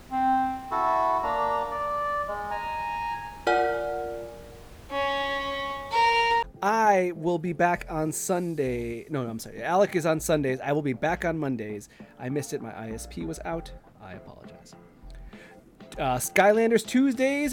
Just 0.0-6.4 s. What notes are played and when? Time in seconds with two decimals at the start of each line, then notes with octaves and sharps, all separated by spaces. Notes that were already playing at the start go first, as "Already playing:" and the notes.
0.12 C4
0.71 E4 F#4 A4
1.23 A#3 D4 A#5
1.71 D5
2.28 G#3
2.51 G#5 A#5
3.47 F4 A#4 D5 F#5 G#5 F6
4.91 C#4
5.91 A#4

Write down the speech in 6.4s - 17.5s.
I will be back on Sunday. No, no, I'm sorry. Alec is on Sundays. I will be back on Mondays. I missed it. My ISP was out. I apologize. Uh, Skylanders Tuesdays